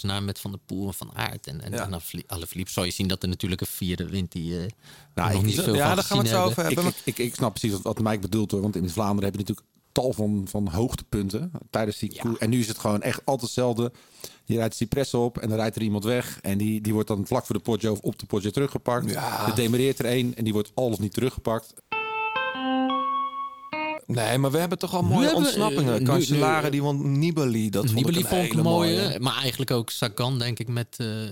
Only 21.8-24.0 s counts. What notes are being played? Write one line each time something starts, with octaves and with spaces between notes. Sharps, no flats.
A4
C5
C4
C#6
D#4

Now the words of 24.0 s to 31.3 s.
Nee, maar we hebben toch al mooie hebben ontsnappingen. eh, nu- Cancellara, nu- die won Nibali. Dat vond Nibali ik een vond ik hele een mooie, mooie. maar eigenlijk ook Sagan denk ik met eh,